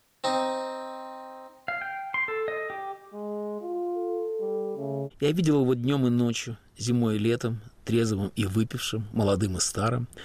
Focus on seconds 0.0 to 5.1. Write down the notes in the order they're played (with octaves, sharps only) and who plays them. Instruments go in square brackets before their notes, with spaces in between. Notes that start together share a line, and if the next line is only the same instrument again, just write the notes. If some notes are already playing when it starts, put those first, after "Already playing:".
[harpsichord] C4 D#4
[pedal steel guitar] F5
G5
C6
A4
D#5
G4
[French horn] G#3
F4
[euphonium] A4
[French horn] G3
[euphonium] C#3 [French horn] A3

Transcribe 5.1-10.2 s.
Я видел его днем и ночью, зимой и летом, трезвым и выпившим, молодым и старым.